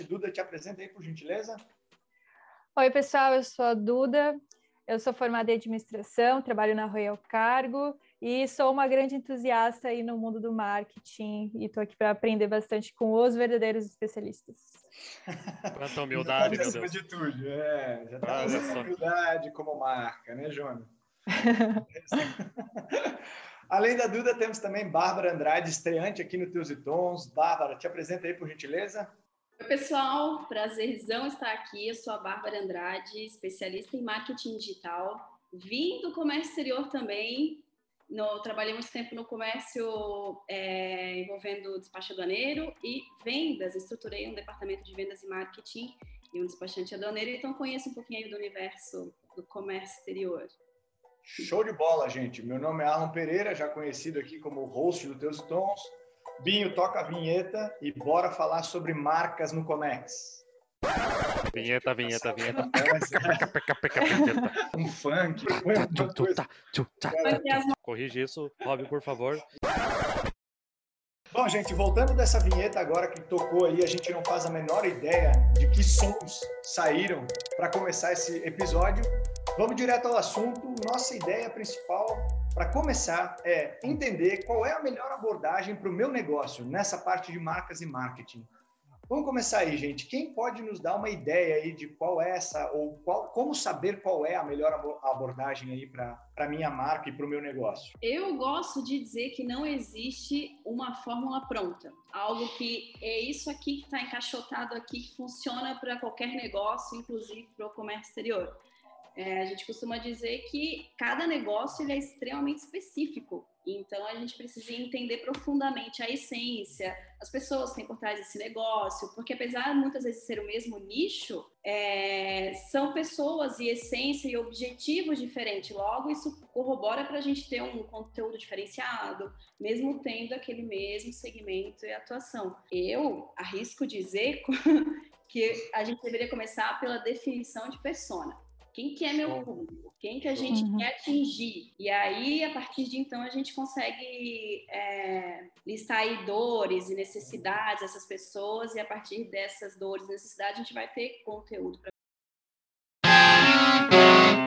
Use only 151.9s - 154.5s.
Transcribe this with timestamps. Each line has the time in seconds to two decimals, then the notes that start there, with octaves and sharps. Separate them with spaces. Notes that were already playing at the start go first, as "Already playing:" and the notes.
153.04 F3 G#4 G5 A5 G#6
153.42 C3 C#4
153.92 C3 F#3 G#3 B3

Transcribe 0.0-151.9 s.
Duda, te apresenta aí por gentileza. Oi, pessoal, eu sou a Duda, eu sou formada em administração, trabalho na Royal Cargo e sou uma grande entusiasta aí no mundo do marketing e estou aqui para aprender bastante com os verdadeiros especialistas. Quanta humildade, meu Deus. de tudo, é, já está usando humildade como marca, né, Jonas? Além da Duda, temos também Bárbara Andrade, estreante aqui no Teus e Tons. Bárbara, te apresenta aí, por gentileza. Oi, pessoal, prazerzão estar aqui. Eu sou a Bárbara Andrade, especialista em marketing digital. Vim do comércio exterior também. No, trabalhei muito tempo no comércio é, envolvendo despacho aduaneiro e vendas. Estruturei um departamento de vendas e marketing e um despachante aduaneiro, então conheço um pouquinho do universo do comércio exterior. Show de bola, gente. Meu nome é Alan Pereira, já conhecido aqui como host do Teus Tons Binho, toca a vinheta e bora falar sobre marcas no Comex. Vinheta, vinheta, vinheta. um funk. Corrige isso, Rob, por favor. Bom, gente, voltando dessa vinheta agora que tocou aí, a gente não faz a menor ideia de que sons saíram para começar esse episódio. Vamos direto ao assunto. Nossa ideia principal para começar, é entender qual é a melhor abordagem para o meu negócio nessa parte de marcas e marketing. Vamos começar aí, gente. Quem pode nos dar uma ideia aí de qual é essa, ou qual, como saber qual é a melhor abordagem aí para a minha marca e para o meu negócio? Eu gosto de dizer que não existe uma fórmula pronta. Algo que é isso aqui que está encaixotado aqui, que funciona para qualquer negócio, inclusive para o comércio exterior. É, a gente costuma dizer que cada negócio ele é extremamente específico. Então, a gente precisa entender profundamente a essência, as pessoas que têm por trás desse negócio, porque apesar muitas vezes ser o mesmo nicho, é, são pessoas e essência e objetivos diferentes. Logo, isso corrobora para a gente ter um conteúdo diferenciado, mesmo tendo aquele mesmo segmento e atuação. Eu arrisco dizer que a gente deveria começar pela definição de persona. Quem que é meu público? Quem que a gente uhum. quer atingir? E aí, a partir de então, a gente consegue é, listar aí dores e necessidades dessas pessoas e a partir dessas dores e necessidades a gente vai ter conteúdo para